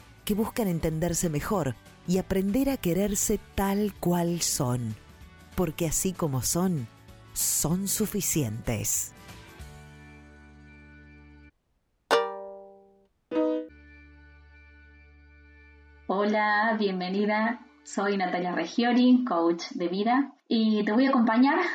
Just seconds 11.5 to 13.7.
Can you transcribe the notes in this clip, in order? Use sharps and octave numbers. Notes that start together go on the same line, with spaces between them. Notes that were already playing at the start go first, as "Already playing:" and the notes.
G3 A#4 D5
B3 D#4